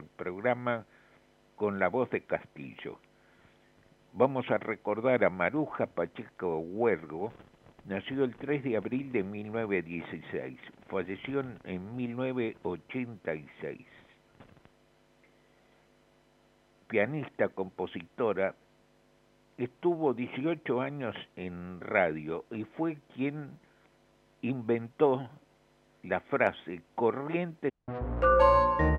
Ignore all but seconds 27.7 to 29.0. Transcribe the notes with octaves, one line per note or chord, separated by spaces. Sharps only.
B2
A#1
C5 D6 F#6
C#5 A5 C6
D2 D#3 A#6